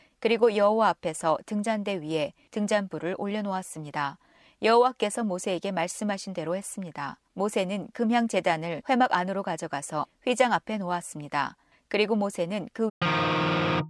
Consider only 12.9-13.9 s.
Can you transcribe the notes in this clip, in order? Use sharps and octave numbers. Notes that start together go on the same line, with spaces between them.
D#3 F3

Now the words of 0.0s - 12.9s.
그리고 여호와 앞에서 등잔대 위에 등잔불을 올려 놓았습니다. 여호와께서 모세에게 말씀하신 대로 했습니다. 모세는 금향 제단을 회막 안으로 가져가서 휘장 앞에 놓았습니다. 그리고 모세는 그